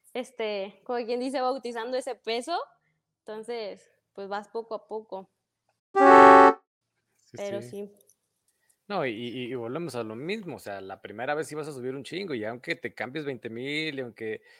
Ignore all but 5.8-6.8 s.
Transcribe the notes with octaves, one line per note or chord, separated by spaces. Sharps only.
C#4 F#4 G4 A4